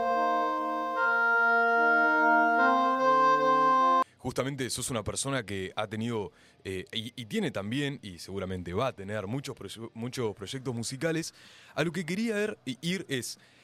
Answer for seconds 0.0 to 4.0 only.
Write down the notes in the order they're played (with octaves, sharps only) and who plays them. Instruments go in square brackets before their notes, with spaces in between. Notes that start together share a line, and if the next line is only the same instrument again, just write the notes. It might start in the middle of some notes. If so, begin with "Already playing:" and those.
Already playing: [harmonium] A#3 [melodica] C5
[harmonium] D#4
A#3
[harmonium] A#3 [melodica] A#4
[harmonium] A#3
D#4
A#3
[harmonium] C4 [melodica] C5
[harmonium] D3 [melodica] C5
[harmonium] C4 [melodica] C5
[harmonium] F4